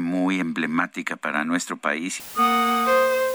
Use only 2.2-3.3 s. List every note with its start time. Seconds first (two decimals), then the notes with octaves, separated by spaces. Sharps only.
2.37 A#3 F#5 D#6
2.85 C5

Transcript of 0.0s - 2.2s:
muy emblemática para nuestro país